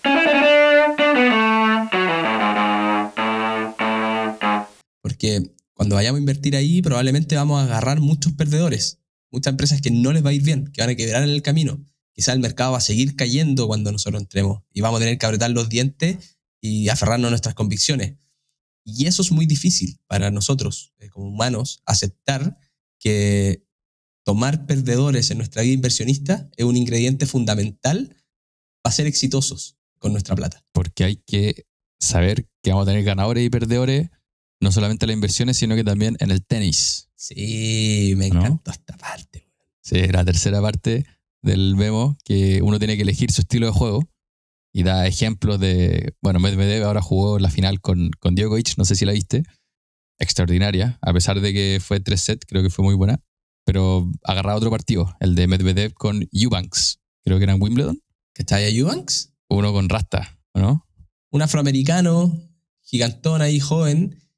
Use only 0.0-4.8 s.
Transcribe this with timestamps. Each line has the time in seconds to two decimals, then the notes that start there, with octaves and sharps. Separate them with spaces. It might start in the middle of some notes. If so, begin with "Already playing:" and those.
0.06 C#4
0.16 E4
0.27 D4
0.34 C#4
0.42 D4
0.99 D4
1.16 B3
1.31 A3
1.93 F#3
2.09 E3
2.25 A2
2.40 G#2
2.56 G#2
3.18 A2
3.81 A2
4.43 G#2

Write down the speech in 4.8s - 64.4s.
porque cuando vayamos a invertir ahí, probablemente vamos a agarrar muchos perdedores, muchas empresas que no les va a ir bien, que van a quebrar en el camino. Quizá el mercado va a seguir cayendo cuando nosotros entremos y vamos a tener que apretar los dientes y aferrarnos a nuestras convicciones. Y eso es muy difícil para nosotros, eh, como humanos, aceptar que tomar perdedores en nuestra vida inversionista es un ingrediente fundamental para ser exitosos con nuestra plata. Porque hay que saber que vamos a tener ganadores y perdedores, no solamente en las inversiones, sino que también en el tenis. Sí, me ¿No? encantó esta parte. Sí, la tercera parte del memo, que uno tiene que elegir su estilo de juego y da ejemplos de, bueno, Medvedev ahora jugó la final con, con Djokovic, no sé si la viste, extraordinaria, a pesar de que fue tres sets, creo que fue muy buena, pero agarraba otro partido, el de Medvedev con Eubanks, creo que era en Wimbledon, ¿Cachai a Eubanks? uno con Rasta, ¿no? Un afroamericano, gigantón ahí, joven,